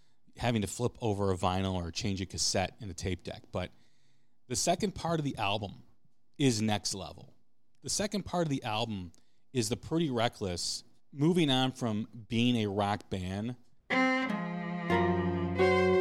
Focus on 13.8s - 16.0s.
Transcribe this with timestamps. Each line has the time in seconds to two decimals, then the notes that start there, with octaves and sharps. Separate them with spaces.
13.90 C4
14.30 F3 G#3
14.90 F#2 F4 A#4 B5
15.59 F#4 C5 C#5